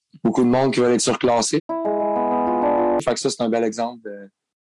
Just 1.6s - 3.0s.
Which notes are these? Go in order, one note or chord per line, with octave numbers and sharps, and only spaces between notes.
E4
G#3
G#3
B3
B3
F4
D4
F4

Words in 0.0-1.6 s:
beaucoup de monde qui veulent être surclassé.